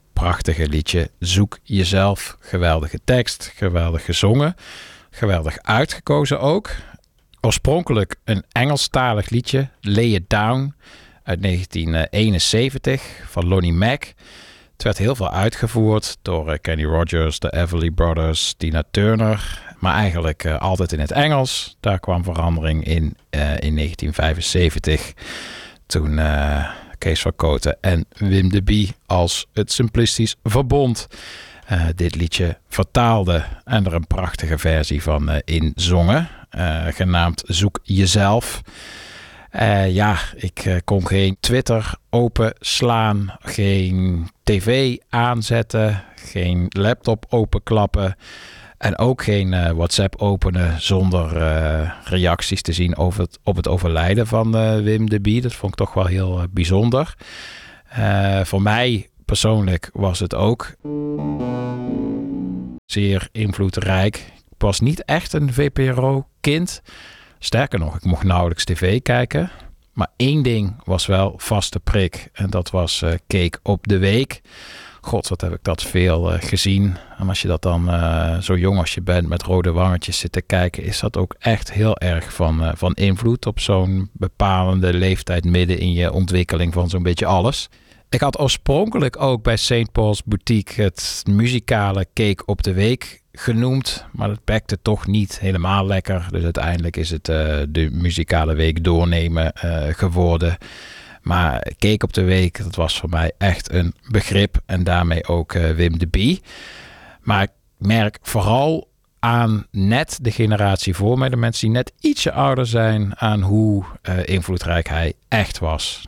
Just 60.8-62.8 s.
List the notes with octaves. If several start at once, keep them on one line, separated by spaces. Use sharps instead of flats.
D3
D2
B2
A1
B1